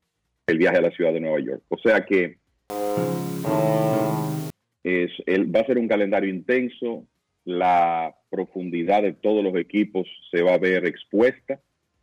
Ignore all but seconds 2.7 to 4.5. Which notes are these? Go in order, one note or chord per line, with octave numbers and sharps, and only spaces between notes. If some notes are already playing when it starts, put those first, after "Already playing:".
Already playing: G#2
C#3 F3 G#3
A2 C3 D#3 G#3
C3 D#3 G#3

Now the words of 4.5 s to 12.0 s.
es, va a ser un calendario intenso, la profundidad de todos los equipos se va a ver expuesta